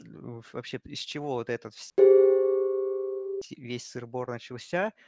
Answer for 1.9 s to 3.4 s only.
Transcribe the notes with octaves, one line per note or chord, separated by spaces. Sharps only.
G4 G#4 C5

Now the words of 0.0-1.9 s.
Вообще, из чего вот этот